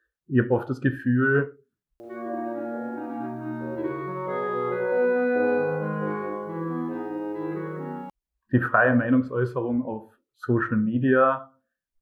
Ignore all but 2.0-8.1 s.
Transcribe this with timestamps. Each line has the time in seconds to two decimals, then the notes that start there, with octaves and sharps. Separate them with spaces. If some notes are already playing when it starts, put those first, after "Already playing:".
Already playing: A#2
2.08 A#3 F#4
2.24 E4
2.30 A#2 D#4
2.41 D#4
2.52 A#3 C#4
2.74 B2
2.96 A#3 D#4
3.07 C#4
3.17 B2 D#4
3.39 A#3 D#4
3.61 D#2
3.74 E4
3.83 C#3 F#4
4.05 F#3
4.27 B2 G#4
4.49 B2
4.70 F#3 B4
4.92 B3
5.14 B3
5.36 G#2
5.58 D#3
5.79 G#3
6.01 G#2 F#4
6.23 G#2
6.45 E3 E4
6.67 B3
6.89 G#2 D#4
7.11 G#2
7.32 D#3 E4
7.50 G#4
7.54 F#3 F#4
7.76 B3 C#4